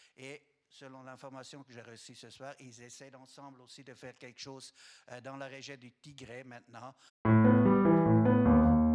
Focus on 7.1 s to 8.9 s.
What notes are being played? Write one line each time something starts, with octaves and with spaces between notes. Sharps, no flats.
A2
B3
G3
E3
A2
B3
D#2
D#2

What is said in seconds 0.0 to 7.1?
Et selon l'information que j'ai reçue ce soir, ils essaient ensemble aussi de faire quelque chose euh, dans la région du Tigré maintenant